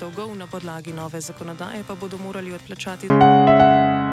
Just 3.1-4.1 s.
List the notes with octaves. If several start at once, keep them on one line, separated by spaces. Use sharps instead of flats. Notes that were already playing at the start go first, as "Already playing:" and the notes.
Already playing: C#3 G#3
F#5
E5
F#5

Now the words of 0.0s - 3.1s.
dolgov, na podlagi nove zakonodaje pa bodo morali odplačati